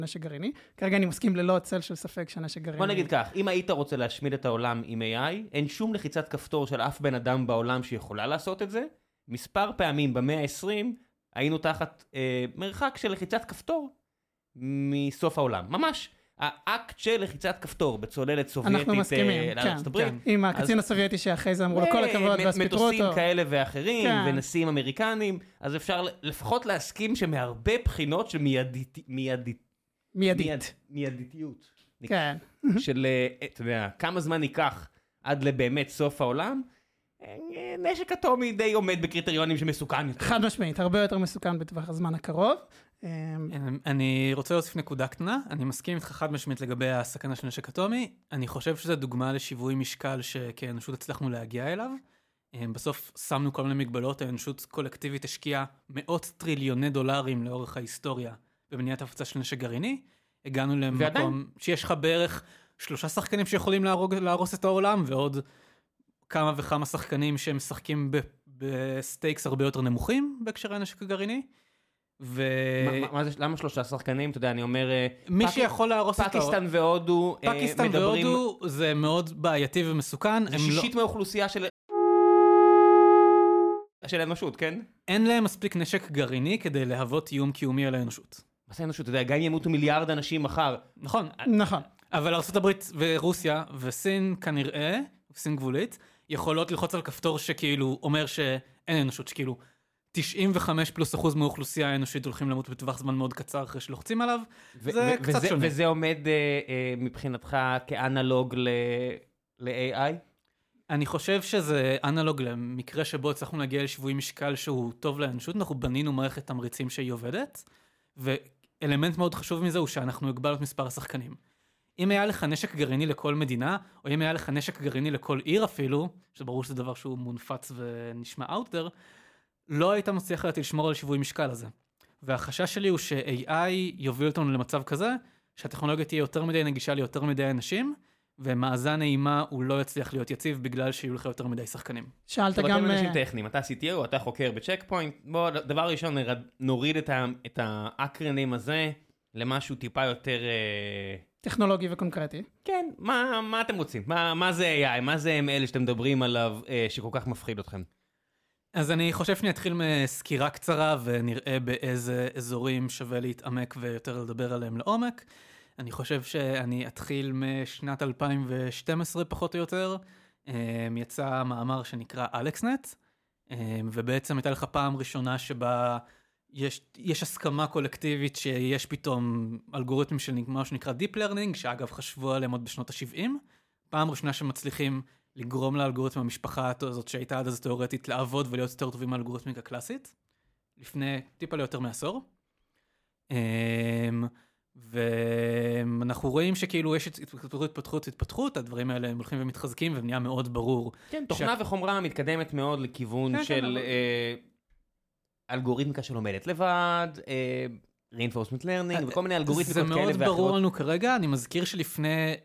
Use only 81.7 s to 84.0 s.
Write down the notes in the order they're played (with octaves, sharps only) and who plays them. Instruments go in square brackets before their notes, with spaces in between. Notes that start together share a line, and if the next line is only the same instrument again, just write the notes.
[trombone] F4 [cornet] G#4